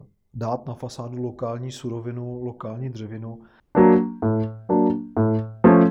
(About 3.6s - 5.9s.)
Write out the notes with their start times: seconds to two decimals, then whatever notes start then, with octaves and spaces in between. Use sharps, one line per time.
3.75 F#3 A#3 D4
4.22 A2
4.69 F#3 A#3 D4
5.17 A2
5.64 F3 A3 C#4